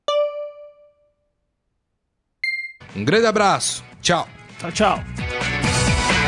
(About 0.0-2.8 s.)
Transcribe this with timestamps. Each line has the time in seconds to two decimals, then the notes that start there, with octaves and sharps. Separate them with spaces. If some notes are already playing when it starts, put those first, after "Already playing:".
0.08 D5
2.44 C7